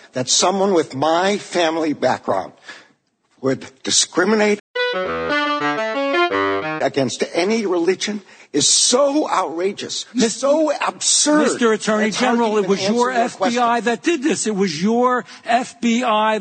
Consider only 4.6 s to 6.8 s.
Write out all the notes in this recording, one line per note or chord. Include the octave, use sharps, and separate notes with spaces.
B4
F#3
E2
D4
D4
D3
A3
C#4
F4
G2
D#3